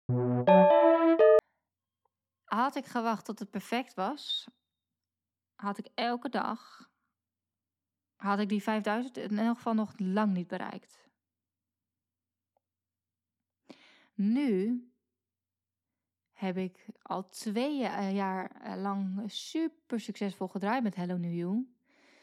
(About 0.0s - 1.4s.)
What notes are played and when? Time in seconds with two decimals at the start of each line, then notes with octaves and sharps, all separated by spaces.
0.09 B2
0.47 F#3 D5 A5
0.70 E4 E5
1.19 A4 D#5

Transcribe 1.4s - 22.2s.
Had ik gewacht tot het perfect was, had ik elke dag, had ik die 5000 in elk geval nog lang niet bereikt. Nu heb ik al twee jaar eh, lang super succesvol gedraaid met Hello New You.